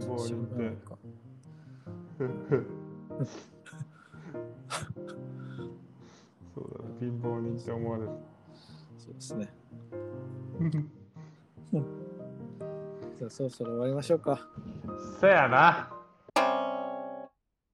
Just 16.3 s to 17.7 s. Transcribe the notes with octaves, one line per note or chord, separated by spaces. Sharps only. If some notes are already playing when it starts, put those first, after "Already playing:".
C3 G3 C4 C#4